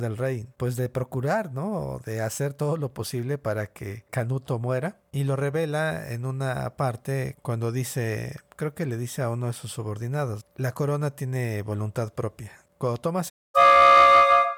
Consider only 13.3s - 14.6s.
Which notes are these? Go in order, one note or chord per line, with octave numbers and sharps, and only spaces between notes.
C#5 F5 D6 D#6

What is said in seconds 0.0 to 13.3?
del rey, pues de procurar, ¿no? De hacer todo lo posible para que Canuto muera. Y lo revela en una parte cuando dice, creo que le dice a uno de sus subordinados, la corona tiene voluntad propia. Cuando tomas